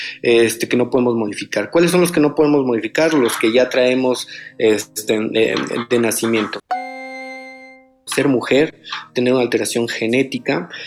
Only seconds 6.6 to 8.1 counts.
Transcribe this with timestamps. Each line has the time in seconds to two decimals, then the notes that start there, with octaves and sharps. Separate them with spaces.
6.71 C4 F#5 C7